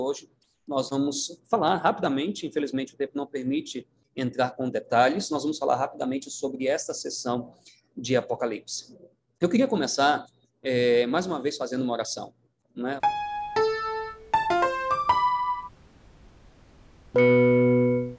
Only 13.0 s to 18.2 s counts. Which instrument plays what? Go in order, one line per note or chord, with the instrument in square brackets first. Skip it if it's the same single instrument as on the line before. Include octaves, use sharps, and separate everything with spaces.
[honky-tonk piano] G#5
A4
A5
F4
C5
D6
B5
[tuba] B2 [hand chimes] B4 C#7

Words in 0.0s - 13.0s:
hoje, nós vamos falar rapidamente, infelizmente o tempo não permite entrar com detalhes, nós vamos falar rapidamente sobre esta sessão de Apocalipse. Eu queria começar, é, mais uma vez, fazendo uma oração. Né?